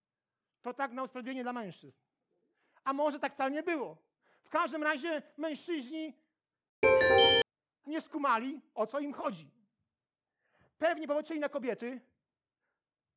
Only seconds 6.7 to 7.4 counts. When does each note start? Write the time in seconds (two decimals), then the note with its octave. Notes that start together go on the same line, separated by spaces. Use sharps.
6.83 A4 C5 D7
7.01 C5 A6
7.10 G4 A#4
7.18 G7
7.24 A#4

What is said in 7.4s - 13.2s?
nie skumali, o co im chodzi. Pewnie popatrzyli na kobiety